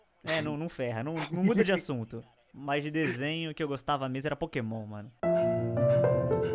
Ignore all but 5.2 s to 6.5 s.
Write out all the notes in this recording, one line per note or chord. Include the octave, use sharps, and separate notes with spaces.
F3 E5
A#2
A#2
C3 D5
F3
C5
E2
F3 A4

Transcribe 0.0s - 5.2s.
É, não, não ferra, não, não muda de assunto. Mas de desenho que eu gostava mesmo era Pokémon, mano.